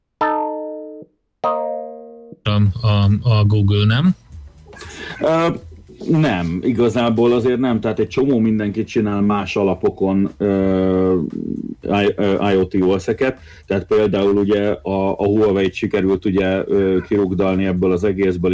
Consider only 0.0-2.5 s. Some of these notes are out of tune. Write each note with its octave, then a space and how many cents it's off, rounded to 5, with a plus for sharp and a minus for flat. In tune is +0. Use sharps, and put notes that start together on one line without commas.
D#4 -15 A4 +0
A#3 +0 C5 +45 D#5 +0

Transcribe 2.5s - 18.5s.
a, a, a Google, nem? Uh, nem, igazából azért nem, tehát egy csomó mindenkit csinál más alapokon uh, IoT OS-eket, tehát például ugye a, a Huawei-t sikerült ugye uh, kirugdalni ebből az egészből,